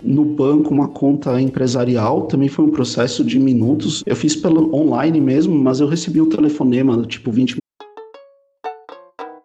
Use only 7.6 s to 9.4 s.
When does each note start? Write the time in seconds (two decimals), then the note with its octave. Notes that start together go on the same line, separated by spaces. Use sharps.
7.80 G#4
7.97 A4
8.14 C#5
8.64 A4 F#5
8.89 F3 C#5
9.19 D#3 B3 E4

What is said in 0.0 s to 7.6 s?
no banco, uma conta empresarial, também foi um processo de minutos. Eu fiz pelo online mesmo, mas eu recebi um telefonema, tipo, 20